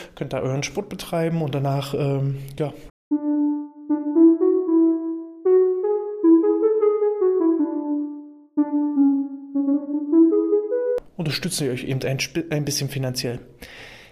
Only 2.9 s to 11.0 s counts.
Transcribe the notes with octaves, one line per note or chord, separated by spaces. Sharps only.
D4
D4
E4
F#4
E4
F#4
G#4
E4
G#4
A4
G#4
G#4
F#4
E4
D4
D4
C#4
C#4
C#4
D4
D4
E4
G#4
G#4
B4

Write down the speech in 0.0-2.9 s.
Könnt da euren Sport betreiben und danach ähm, ja,